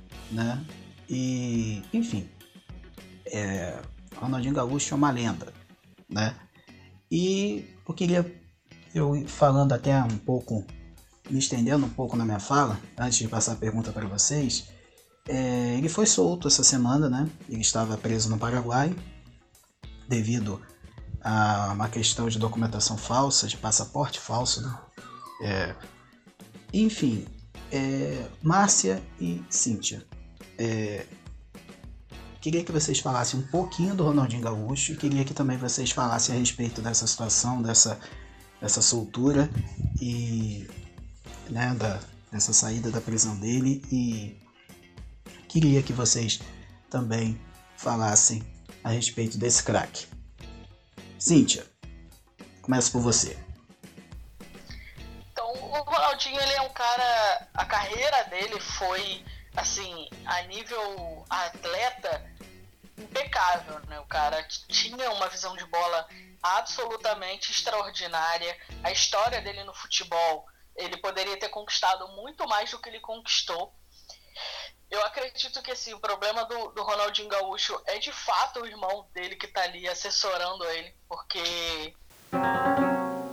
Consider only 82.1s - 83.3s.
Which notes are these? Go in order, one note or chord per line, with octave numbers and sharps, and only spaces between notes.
C3 F#3 C4
A#3
C4
C#4
C3 F#3 C#4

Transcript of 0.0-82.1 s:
né? E, enfim, é, Ronaldinho Gaúcho é uma lenda, né? E eu queria eu falando até um pouco, me estendendo um pouco na minha fala, antes de passar a pergunta para vocês, é, ele foi solto essa semana, né? Ele estava preso no Paraguai devido a uma questão de documentação falsa, de passaporte falso, né? É, enfim, é, Márcia e Cíntia, é, queria que vocês falassem um pouquinho do Ronaldinho Gaúcho e queria que também vocês falassem a respeito dessa situação, dessa essa soltura e né, da, dessa saída da prisão dele e queria que vocês também falassem a respeito desse craque. Cíntia, começa por você. Então, o Ronaldinho ele é um cara, a carreira dele foi assim, a nível atleta impecável, né? O cara tinha uma visão de bola absolutamente extraordinária. A história dele no futebol, ele poderia ter conquistado muito mais do que ele conquistou. Eu acredito que assim, o problema do, do Ronaldinho Gaúcho é de fato o irmão dele que está ali assessorando ele, porque